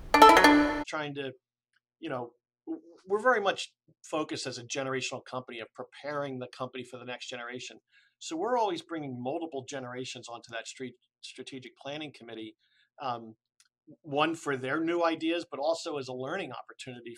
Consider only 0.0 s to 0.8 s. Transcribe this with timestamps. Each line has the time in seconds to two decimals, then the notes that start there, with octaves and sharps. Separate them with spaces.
0.14 D4
0.22 A4
0.29 E4
0.37 F#3
0.44 D4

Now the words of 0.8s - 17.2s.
trying to, you know, we're very much focused as a generational company of preparing the company for the next generation. So we're always bringing multiple generations onto that street strategic planning committee. Um, one for their new ideas, but also as a learning opportunity